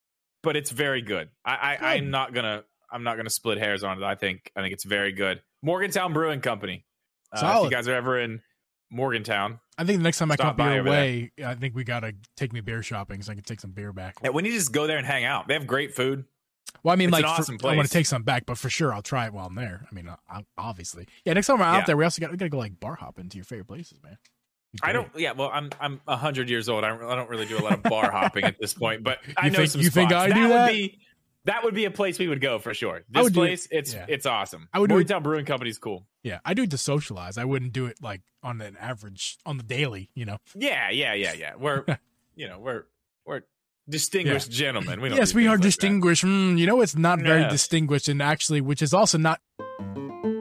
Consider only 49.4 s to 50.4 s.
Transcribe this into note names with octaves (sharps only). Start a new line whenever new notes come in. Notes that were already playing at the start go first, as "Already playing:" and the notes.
C5
G2
C#3
F4
A3